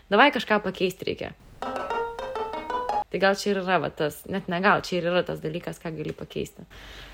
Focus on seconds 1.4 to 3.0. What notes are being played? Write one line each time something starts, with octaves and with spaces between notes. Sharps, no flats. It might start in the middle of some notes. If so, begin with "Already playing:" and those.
C4
F#3
A#4
C5
A4
D#4
B4
G#5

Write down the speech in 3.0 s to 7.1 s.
Tai gal čia ir yra va, tas, net ne gal, čia ir yra tas dalykas, ką gali pakeisti.